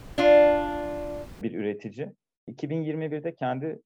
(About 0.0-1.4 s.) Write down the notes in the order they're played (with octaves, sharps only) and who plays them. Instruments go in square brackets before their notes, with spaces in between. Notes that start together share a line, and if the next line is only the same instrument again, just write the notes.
[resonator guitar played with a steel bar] D4 F4